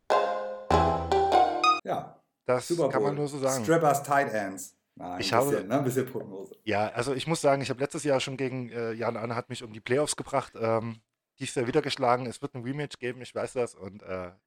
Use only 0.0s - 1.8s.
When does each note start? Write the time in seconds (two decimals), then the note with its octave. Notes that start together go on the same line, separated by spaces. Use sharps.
0.10 G#3 C5 F5
0.70 E2 C4 E4 G#4
1.12 G4
1.32 D#3 F4 F#5
1.64 D#6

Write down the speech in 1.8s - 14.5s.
ja. Das Super kann man nur so sagen. Strippers Tight Ends. Nein, ich ein bisschen, habe, ne? ein bisschen Prognose. Ja, also ich muss sagen, ich habe letztes Jahr schon gegen äh, Jan Anne hat mich um die Playoffs gebracht. Ähm, dies Jahr wieder geschlagen. Es wird ein Rematch geben, ich weiß das. Und äh,